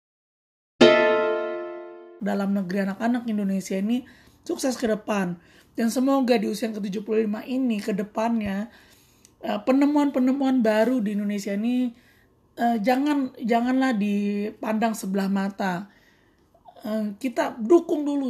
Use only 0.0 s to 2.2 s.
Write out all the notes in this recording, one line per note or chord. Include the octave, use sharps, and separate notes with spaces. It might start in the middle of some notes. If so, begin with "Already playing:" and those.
F4 A4 D#5 E5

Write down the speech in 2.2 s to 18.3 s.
dalam negeri anak-anak Indonesia ini sukses ke depan. Dan semoga di usia ke-75 ini ke depannya uh, penemuan-penemuan baru di Indonesia ini uh, jangan janganlah dipandang sebelah mata. Uh, kita dukung dulu,